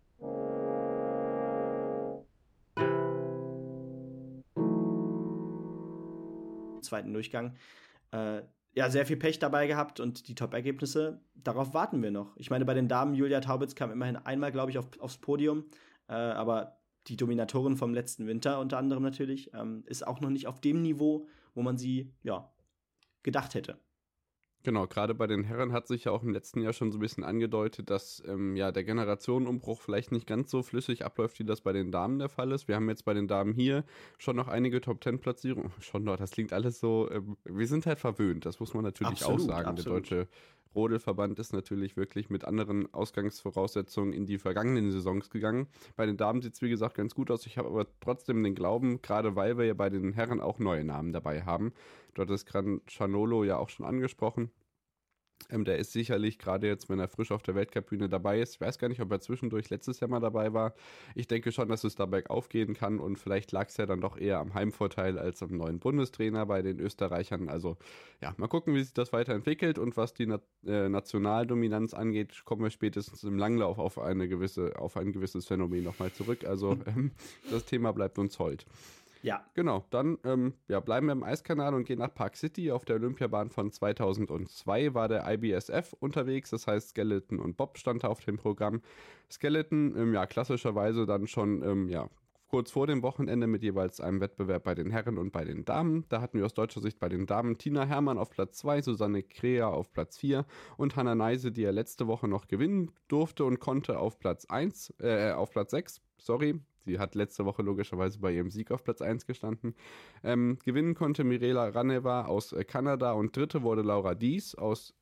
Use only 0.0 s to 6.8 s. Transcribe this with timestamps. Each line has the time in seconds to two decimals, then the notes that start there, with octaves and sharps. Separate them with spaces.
0.22 E2 C#3 G#3 A#3 C4
2.77 C3 E3 B4
4.56 E3 F#3 A3 D#4